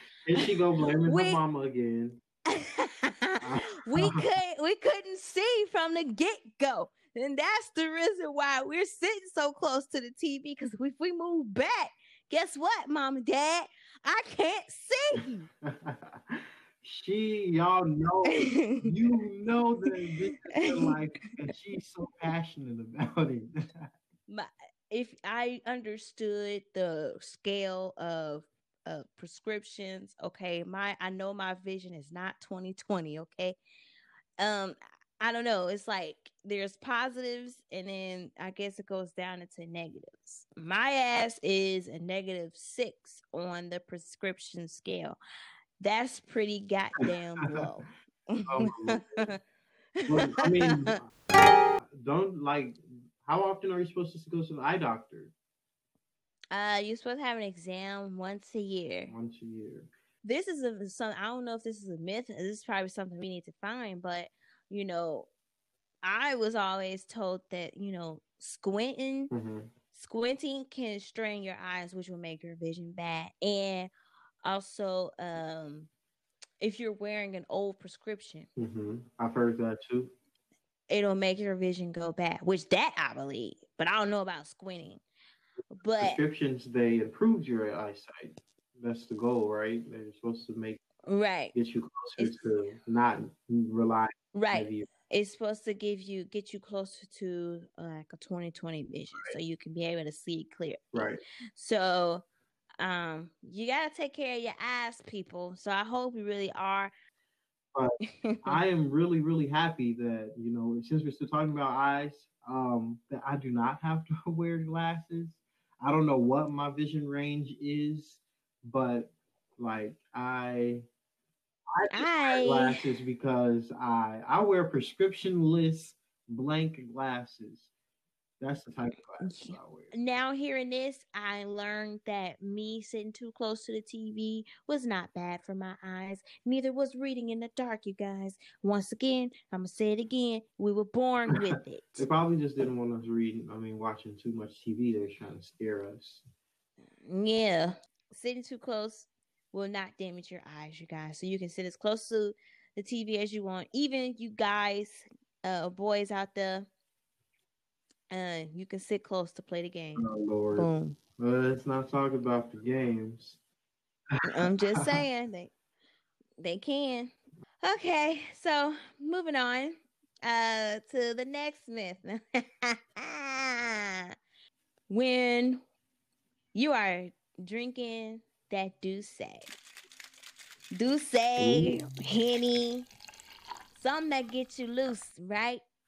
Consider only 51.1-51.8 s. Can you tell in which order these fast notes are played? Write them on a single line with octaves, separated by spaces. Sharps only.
G#5 G4 A#4 G#4 D#5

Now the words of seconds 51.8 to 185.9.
don't like. How often are you supposed to go to the eye doctor? Uh, you're supposed to have an exam once a year. Once a year. This is a some. I don't know if this is a myth. This is probably something we need to find, but you know, I was always told that, you know, squinting, mm-hmm. squinting can strain your eyes, which will make your vision bad. And also, um, if you're wearing an old prescription, mm-hmm. I've heard that too. It'll make your vision go bad, which that I believe, but I don't know about squinting. But prescriptions they improve your eyesight. That's the goal, right? They're supposed to make right get you closer it's, to not rely right it's supposed to give you get you closer to uh, like a 2020 vision right. so you can be able to see clear right so um you got to take care of your eyes people. So i hope we really are. But i am really really happy that you know since we're still talking about eyes um that i do not have to wear glasses. I don't know what my vision range is but like i I wear glasses because I I wear prescriptionless blank glasses. That's the type of glasses I wear. Now hearing this, I learned that me sitting too close to the TV was not bad for my eyes. Neither was reading in the dark, you guys. Once again, I'm gonna say it again. We were born with it. they probably just didn't want us reading. I mean, watching too much TV. They're trying to scare us. Yeah, sitting too close will not damage your eyes, you guys. So you can sit as close to the TV as you want. Even you guys, uh, boys out there, uh, you can sit close to play the game. Oh Lord. Boom. Well, let's not talk about the games. I'm just saying they they can. Okay, so moving on uh to the next myth. when you are drinking that do say. Do say, Henny, something that gets you loose, right?